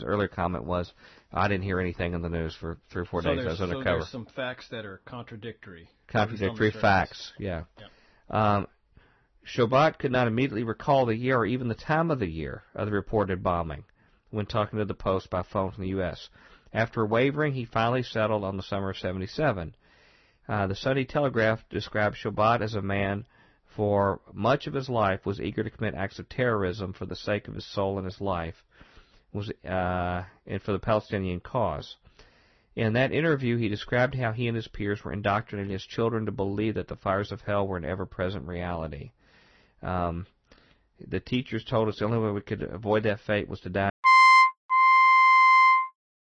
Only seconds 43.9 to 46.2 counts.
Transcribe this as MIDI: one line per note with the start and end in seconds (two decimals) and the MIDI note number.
44.06 44.47 84
44.72 45.85 84